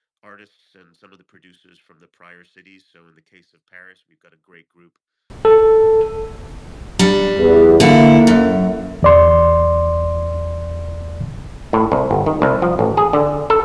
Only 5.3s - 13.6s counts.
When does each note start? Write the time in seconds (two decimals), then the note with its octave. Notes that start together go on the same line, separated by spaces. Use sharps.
5.45 A4
6.99 G3 D4
7.37 E2
7.80 D3 A#3 E4
8.27 F#2
9.03 E2 D5 C6
11.73 A2
11.92 C2
12.11 G1
12.26 D#3
12.42 C2
12.62 F3
12.79 A1
12.97 G#4
13.13 D3
13.50 A4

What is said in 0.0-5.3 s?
artists and some of the producers from the prior cities. So in the case of Paris, we've got a great group